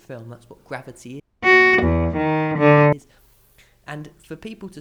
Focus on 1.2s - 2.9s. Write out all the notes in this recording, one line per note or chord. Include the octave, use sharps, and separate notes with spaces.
F#4
E2
D#3
D3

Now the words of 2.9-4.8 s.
is. And for people to